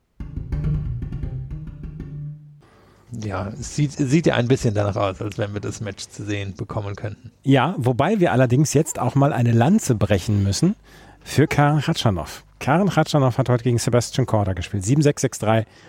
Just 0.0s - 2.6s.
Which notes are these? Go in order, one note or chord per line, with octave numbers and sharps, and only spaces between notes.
D3
C3
D3
D#3
C3
A#2
C3
D3
C3
D#3
D3
D#3
D3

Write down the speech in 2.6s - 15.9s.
Ja, es sieht, sieht ja ein bisschen danach aus, als wenn wir das Match zu sehen bekommen könnten. Ja, wobei wir allerdings jetzt auch mal eine Lanze brechen müssen für Karen Hatschanow. Karen Hatschanow hat heute gegen Sebastian Korda gespielt. 7-6-6-3,